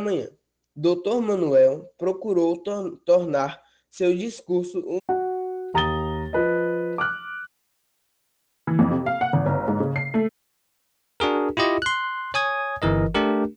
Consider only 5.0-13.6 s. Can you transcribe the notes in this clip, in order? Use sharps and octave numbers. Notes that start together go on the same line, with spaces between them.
F#4 F#5
D#2 A#5 D#6 A6 G7
F3 B4 D#5
D6 F6 F#6
E3
F2
C3
F5
F#5
G#1
G1
G#2
C#3
C7
A3
D4 F#4 G#4 A#4
E4 F4 G4 D#5
C6 F#6
C#5 G#5 D#6 G#6
G1 E3 A#4 D#5
A3 D4 G4 A#4